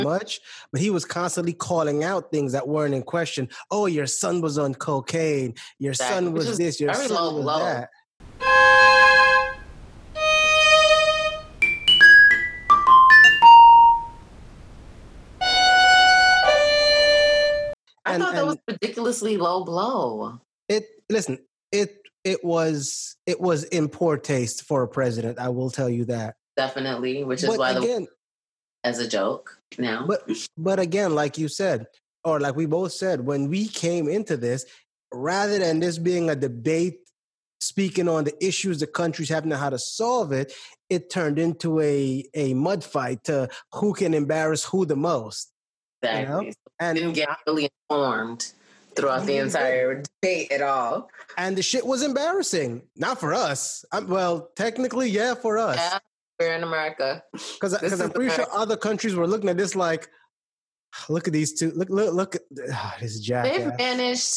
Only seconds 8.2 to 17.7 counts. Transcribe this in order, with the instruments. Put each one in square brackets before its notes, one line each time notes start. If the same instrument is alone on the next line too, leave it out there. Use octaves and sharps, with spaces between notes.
[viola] C5 G#5
[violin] D#5
[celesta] D7
F#7
G#6
B6
D6
C6
A6
F7
A#5
[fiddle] F#5
D5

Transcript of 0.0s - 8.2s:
much, but he was constantly calling out things that weren't in question. Oh, your son was on cocaine. Your exactly. son was this. Your son low was blow. that.